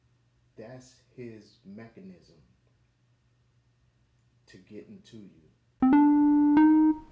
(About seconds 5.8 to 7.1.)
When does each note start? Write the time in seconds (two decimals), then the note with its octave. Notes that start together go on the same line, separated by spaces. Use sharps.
5.82 C4
5.93 D4
6.57 D#4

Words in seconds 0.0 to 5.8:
that's his mechanism to get into you.